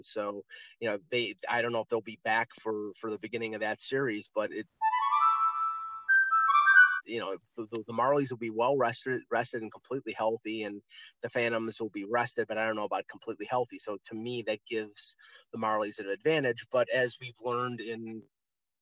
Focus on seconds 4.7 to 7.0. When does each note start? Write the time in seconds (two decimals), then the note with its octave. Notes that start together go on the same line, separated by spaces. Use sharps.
4.82 A5
4.92 B5
5.01 C#6
5.11 D6
5.21 E6
6.09 G6
6.31 E6
6.48 C#6
6.53 D6
6.66 G6
6.75 F#6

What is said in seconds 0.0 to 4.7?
So, you know, they I don't know if they'll be back for for the beginning of that series, but it